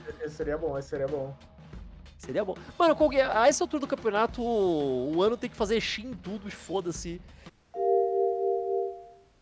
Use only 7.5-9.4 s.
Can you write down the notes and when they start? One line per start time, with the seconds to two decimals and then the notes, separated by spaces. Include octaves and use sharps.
7.74 G4 A#4 F5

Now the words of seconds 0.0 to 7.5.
Esse seria bom, esse seria bom. Seria bom. Mano, qualquer- a essa altura do campeonato, o, o ano tem que fazer Shin tudo e foda-se.